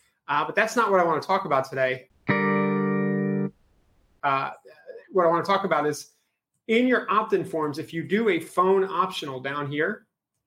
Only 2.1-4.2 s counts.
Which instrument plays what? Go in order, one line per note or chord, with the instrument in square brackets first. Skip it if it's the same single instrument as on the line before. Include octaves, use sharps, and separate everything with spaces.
[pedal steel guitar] D3 G3 A#4 D5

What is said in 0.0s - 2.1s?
Uh, but that's not what I want to talk about today.